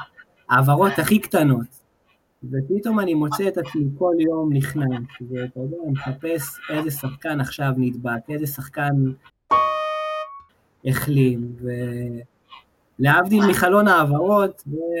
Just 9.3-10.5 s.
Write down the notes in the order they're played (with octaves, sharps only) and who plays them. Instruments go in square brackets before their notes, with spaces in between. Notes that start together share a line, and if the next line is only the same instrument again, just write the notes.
[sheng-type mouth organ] D#5 [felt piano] C#6